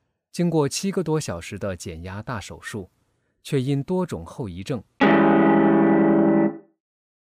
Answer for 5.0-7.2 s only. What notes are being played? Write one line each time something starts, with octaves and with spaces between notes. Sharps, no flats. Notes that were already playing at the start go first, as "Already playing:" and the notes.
E3 G3 G#3 C#4